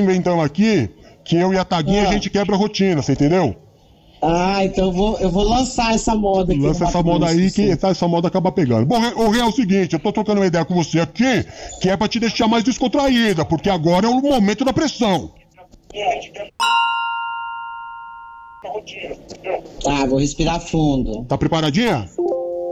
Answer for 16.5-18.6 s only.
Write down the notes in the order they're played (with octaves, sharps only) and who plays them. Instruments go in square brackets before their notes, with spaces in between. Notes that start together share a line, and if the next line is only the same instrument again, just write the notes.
[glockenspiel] A#5 C6 F6 F7